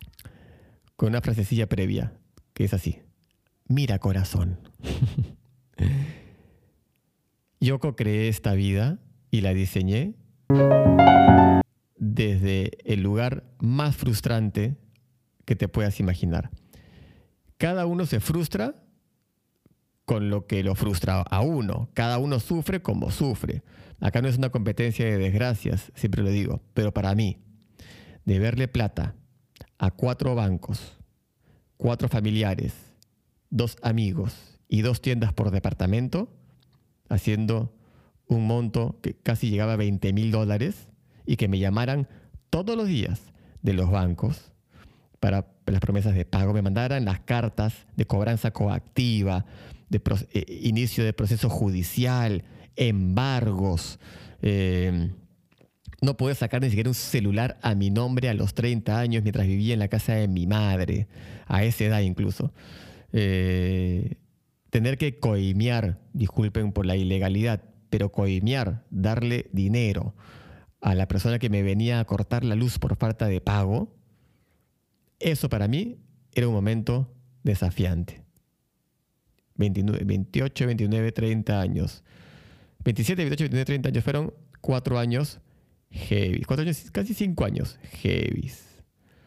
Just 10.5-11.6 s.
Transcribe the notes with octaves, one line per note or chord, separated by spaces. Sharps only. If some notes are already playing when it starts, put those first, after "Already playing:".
Already playing: C#3
C#5
D#5
F#2
F5
F#5
F5
F#2 F#5
A5